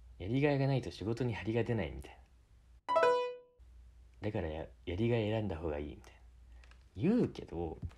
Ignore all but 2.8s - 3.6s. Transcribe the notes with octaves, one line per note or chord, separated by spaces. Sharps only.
B5
E5
B4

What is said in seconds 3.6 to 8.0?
な。だからやりがい選んだ方がいいみたいな。言うけど